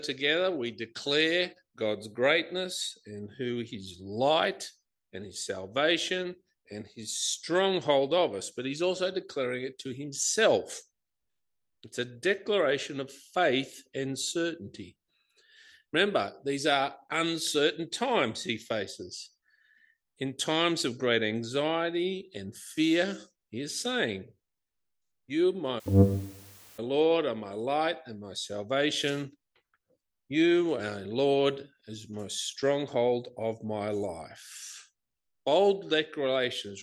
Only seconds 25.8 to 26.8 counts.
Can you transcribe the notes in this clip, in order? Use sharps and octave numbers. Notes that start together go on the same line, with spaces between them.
G2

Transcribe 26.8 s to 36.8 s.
Lord, are my light and my salvation. You, our Lord, is my stronghold of my life. Bold declarations,